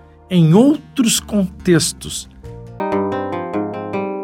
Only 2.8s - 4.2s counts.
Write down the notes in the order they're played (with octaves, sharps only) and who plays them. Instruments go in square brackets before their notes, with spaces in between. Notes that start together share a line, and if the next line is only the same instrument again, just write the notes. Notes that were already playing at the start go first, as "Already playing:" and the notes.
Already playing: [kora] G3 D#4
G2
C4
F3
G#2
C4
G3